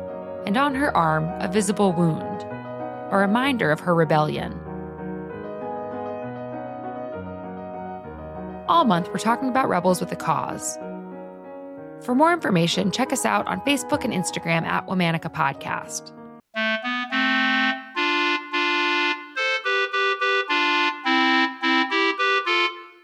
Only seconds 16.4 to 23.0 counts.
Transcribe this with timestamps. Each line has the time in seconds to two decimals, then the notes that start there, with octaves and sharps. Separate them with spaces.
16.55 A3
16.83 B3
17.11 A3 C4
17.96 D4 F4
18.52 D4 F4
19.36 A4 C5
19.64 G4 B4
19.92 G4 B4
20.20 G4 B4
20.49 D4 F4
21.05 C4 E4
21.62 C4 E4
21.91 E4 G4
22.18 G4 B4
22.46 F4 A4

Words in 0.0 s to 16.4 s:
and on her arm, a visible wound, a reminder of her rebellion. All month, we're talking about rebels with a cause. For more information, check us out on Facebook and Instagram at Womanica Podcast.